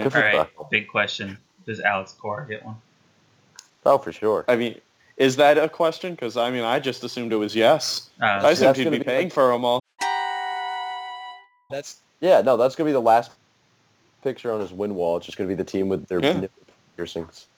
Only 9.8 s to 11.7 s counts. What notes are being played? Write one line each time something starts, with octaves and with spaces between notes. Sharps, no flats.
G4 F#5 A#5 B5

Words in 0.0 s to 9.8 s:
All right. Big question: Does Alex Cora get one? Oh, for sure. I mean, is that a question? Because I mean, I just assumed it was yes. Uh, I assumed he'd be, be paying like, for them all.